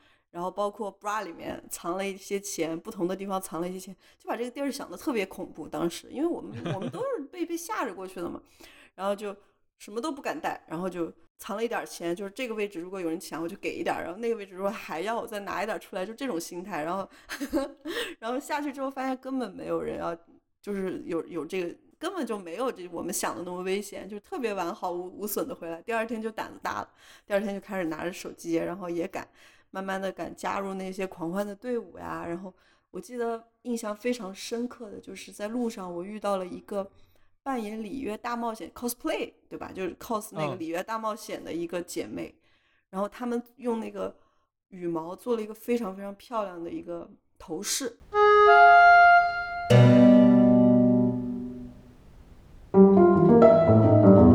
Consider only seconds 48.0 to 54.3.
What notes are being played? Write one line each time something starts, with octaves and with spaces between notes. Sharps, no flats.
G#4
F5
B2 G3 B3
G3
F4
E3
A#3
E5
A2
D#4
G2
E2